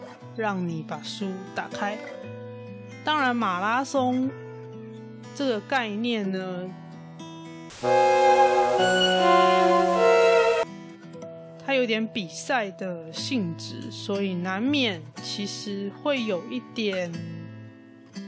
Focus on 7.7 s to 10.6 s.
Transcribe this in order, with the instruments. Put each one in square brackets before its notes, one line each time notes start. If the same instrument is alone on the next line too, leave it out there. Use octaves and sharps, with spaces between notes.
[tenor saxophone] B2 [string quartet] C5 G#5
[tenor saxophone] F#3 [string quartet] F#6
[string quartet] F4
A#4 C5 E5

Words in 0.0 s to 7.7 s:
让你把书打开。当然，马拉松这个概念呢，